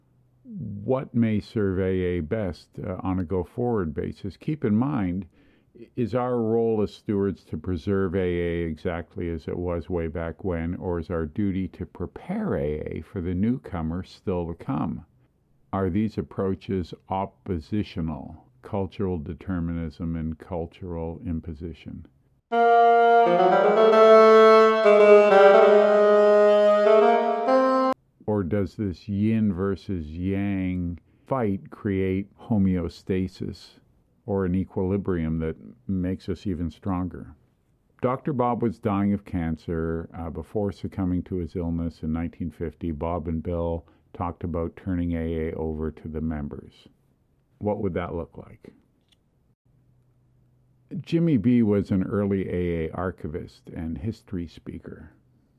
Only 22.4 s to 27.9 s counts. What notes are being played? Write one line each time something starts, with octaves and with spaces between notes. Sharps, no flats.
A#3
F3
F#3
G3
G#3
A3
A3
G#3
G#3
G3
A3
G#3
A3
A#3
C4